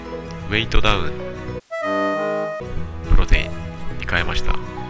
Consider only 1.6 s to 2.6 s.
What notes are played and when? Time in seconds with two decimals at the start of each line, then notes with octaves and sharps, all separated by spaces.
1.72 E5
1.82 G2 D#5
2.13 D#3 G#3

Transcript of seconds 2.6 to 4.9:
プロテインに変えました。